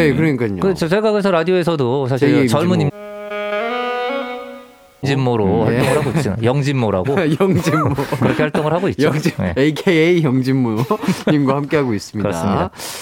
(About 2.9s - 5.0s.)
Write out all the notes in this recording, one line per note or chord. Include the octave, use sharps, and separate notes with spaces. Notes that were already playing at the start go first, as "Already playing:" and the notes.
Already playing: G#3
G#3
G#3
A#3
B3
C#4
B3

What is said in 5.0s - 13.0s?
임진모로 음, 예. 활동을 하고 있죠. 영진모라고 영진 모. 그렇게 활동을 하고 있죠. 영진, 네. AKA 영진무님과 함께하고 있습니다. 그렇습니다.